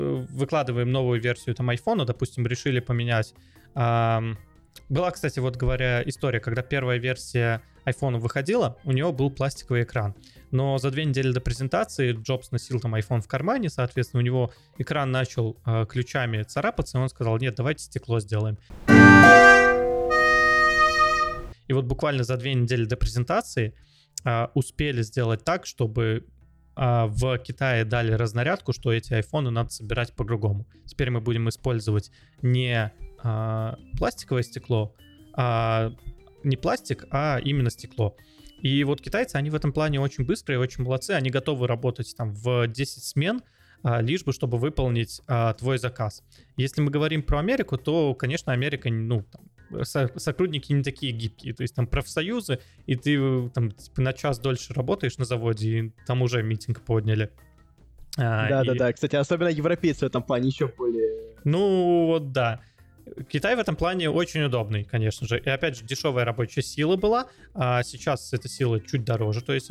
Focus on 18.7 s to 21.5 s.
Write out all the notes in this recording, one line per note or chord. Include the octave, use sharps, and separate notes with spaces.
G2 A#2 D3 G4
B3 F4 F5
D#5